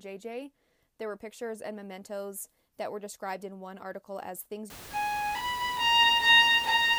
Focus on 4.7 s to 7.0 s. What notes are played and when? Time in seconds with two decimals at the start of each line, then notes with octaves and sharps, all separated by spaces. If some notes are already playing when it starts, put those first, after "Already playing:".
4.92 G#5
5.35 B5
5.79 A#5
6.22 A#5
6.66 A#5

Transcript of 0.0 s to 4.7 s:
JJ. There were pictures and mementos that were described in one article as things